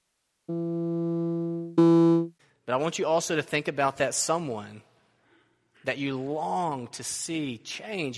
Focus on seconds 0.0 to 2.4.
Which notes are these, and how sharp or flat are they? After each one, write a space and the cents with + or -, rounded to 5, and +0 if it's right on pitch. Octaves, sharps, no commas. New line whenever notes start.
E3 +35
E3 +20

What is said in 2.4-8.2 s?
But I want you also to think about that someone that you long to see change.